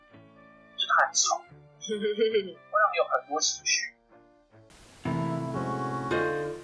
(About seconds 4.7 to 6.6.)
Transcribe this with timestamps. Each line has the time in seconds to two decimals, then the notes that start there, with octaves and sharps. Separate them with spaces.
5.05 A2 C3 E3 A#3 E4 A#4
5.54 G#3 C#4 F#4 C5
6.11 D3 D#4 F4 C5 D#5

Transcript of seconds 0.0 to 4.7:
就他很吵， 会让你有很多情绪，